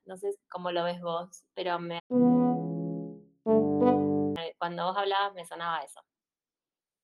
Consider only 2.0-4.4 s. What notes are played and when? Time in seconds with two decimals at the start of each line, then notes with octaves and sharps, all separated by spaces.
2.11 C#2 C#3 E3 B3
3.47 G2 D3 A3
3.80 B3